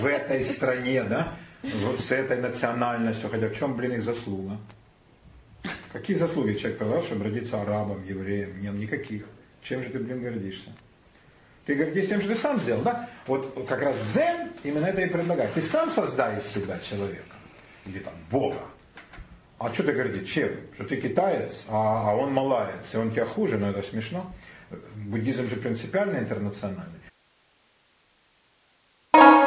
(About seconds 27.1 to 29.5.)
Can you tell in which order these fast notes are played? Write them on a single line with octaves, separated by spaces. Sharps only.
D#4 C#5 C#4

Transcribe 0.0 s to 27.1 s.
этой стране, да, вот с этой национальностью, хотя в чем, блин, их заслуга? Какие заслуги человек прилагал, чтобы родиться арабом, евреем? Нет, никаких. Чем же ты, блин, гордишься? Ты гордишься тем, что ты сам сделал, да? Вот как раз дзен именно это и предлагает. Ты сам создай из себя человека. Или там Бога. А что ты гордишь? Чем? Что ты китаец, а, а он малаец, и он тебя хуже, но это смешно. Буддизм же принципиально интернациональный.